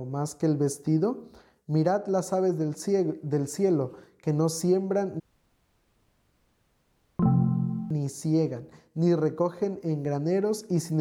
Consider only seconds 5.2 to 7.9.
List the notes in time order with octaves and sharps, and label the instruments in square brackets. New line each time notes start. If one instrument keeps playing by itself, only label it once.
[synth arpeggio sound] F3
A3
C3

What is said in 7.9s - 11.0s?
ni ciegan, ni recogen en graneros, y sin